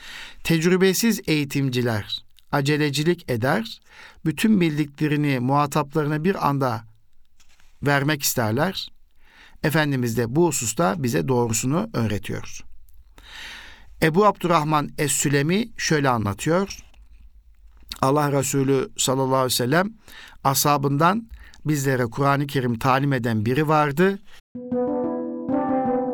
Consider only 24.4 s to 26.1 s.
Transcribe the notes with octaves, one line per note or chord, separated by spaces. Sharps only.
B3
B3
D4
E4
C4
D4
C4
B3